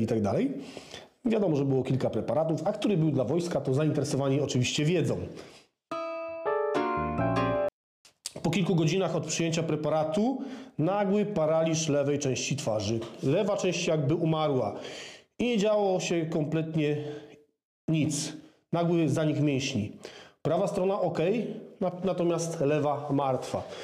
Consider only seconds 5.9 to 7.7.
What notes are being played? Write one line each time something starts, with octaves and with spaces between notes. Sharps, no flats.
E4 D#6
G#4 A4 D5
A#3 D4 F4 F#4 C6
D#2
A#1 C#4 E5 G5
C4 G4 G#4 D5